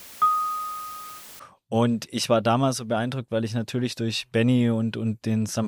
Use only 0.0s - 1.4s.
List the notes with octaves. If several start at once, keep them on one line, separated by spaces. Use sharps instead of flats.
D#6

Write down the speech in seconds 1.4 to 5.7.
Und ich war damals so beeindruckt, weil ich natürlich durch Benny und, und den St.